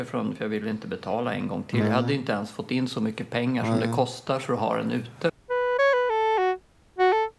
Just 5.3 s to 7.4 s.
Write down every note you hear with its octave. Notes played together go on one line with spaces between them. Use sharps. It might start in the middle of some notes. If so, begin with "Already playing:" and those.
B4
C#5
B4
A4
F#4
F#4
A4